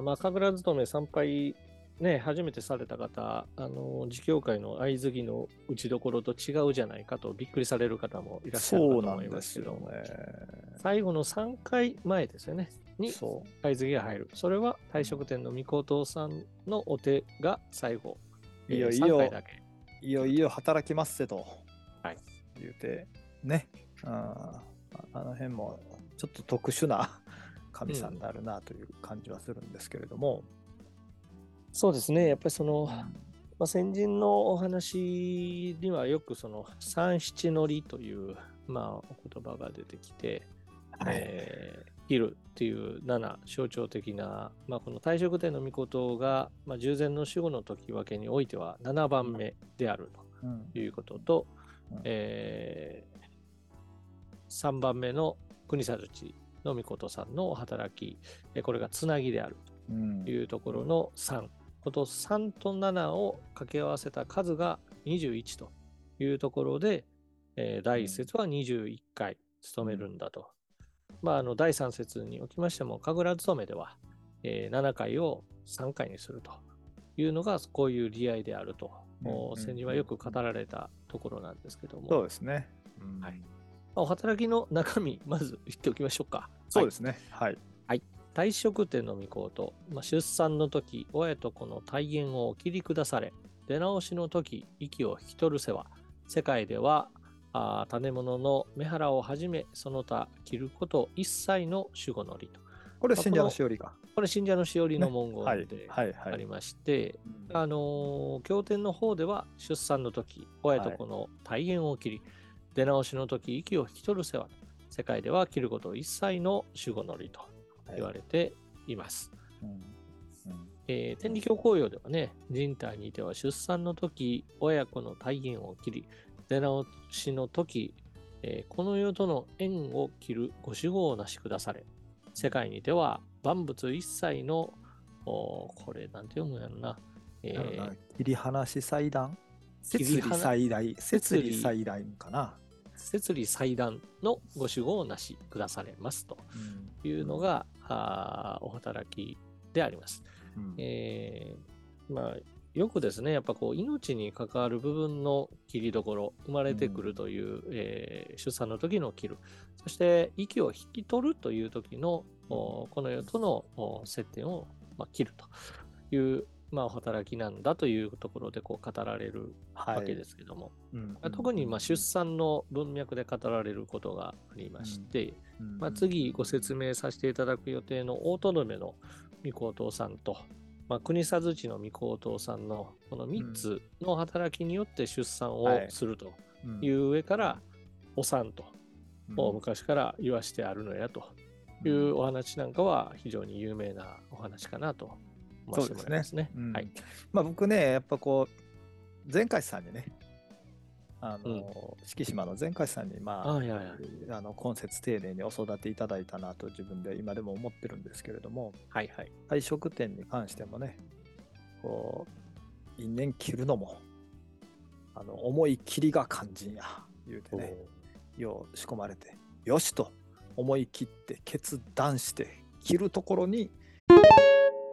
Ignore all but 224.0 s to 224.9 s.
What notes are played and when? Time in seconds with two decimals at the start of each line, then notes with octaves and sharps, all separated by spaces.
224.10 F4
224.17 G#4
224.24 D#5
224.31 A5
224.37 C#5